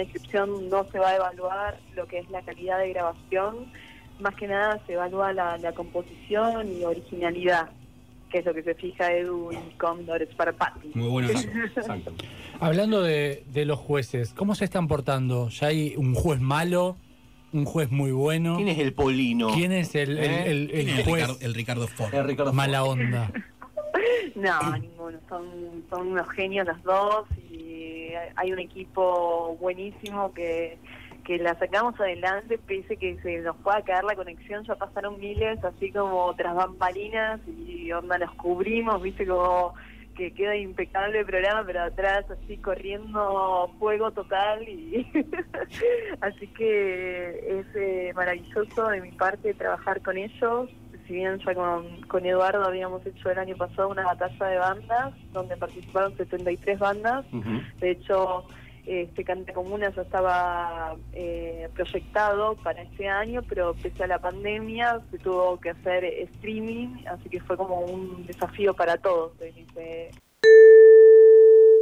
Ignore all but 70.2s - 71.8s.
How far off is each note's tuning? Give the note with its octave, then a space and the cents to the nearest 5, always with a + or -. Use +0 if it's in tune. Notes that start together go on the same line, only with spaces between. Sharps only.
A4 +10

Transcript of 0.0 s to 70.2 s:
de inscripción no se va a evaluar lo que es la calidad de grabación, más que nada se evalúa la, la composición y originalidad, que es lo que se fija Edu y Condor Sparpati. Muy bueno eso. Exacto. Hablando de, de los jueces, ¿cómo se están portando? ¿Ya hay un juez malo? ¿Un juez muy bueno? ¿Quién es el Polino? ¿Quién es el, ¿Eh? el- el ¿Quién es el, juez Ricardo, el Ricardo Ford? El Ricardo mala Ford. onda? No, ninguno. Son, son unos genios los dos y hay un equipo buenísimo que, que la sacamos adelante pese que se nos pueda caer la conexión. Ya pasaron miles, así como tras bambalinas y onda nos cubrimos, viste como que queda impecable el programa, pero atrás así corriendo fuego total y así que es eh, maravilloso de mi parte trabajar con ellos. Si bien ya con, con Eduardo habíamos hecho el año pasado una batalla de bandas donde participaron 73 bandas, Ujú. de hecho este Canta Comuna ya estaba eh, proyectado para este año, pero pese a la pandemia se tuvo que hacer streaming, así que fue como un desafío para todos desde ese,